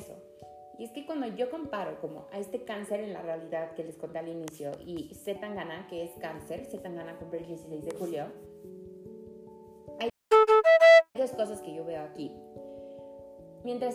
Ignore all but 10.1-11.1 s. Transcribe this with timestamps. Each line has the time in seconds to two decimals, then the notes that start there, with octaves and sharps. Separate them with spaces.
10.31 A4
10.48 A4
10.64 E5
10.80 E5